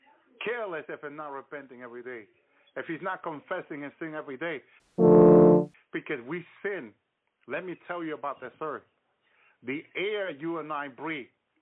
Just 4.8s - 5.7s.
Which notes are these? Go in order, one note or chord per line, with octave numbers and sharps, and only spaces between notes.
D3 D#3 F3 A3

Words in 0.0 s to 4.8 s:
careless if he's not repenting every day. If he's not confessing and sin every day,